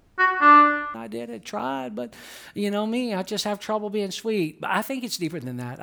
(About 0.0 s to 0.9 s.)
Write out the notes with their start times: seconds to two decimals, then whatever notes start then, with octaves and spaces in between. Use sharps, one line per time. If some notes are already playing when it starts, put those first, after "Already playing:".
0.19 F#4
0.41 D4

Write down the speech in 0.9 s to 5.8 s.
I did it, tried, but you know me, I just have trouble being sweet. But I think it's deeper than that.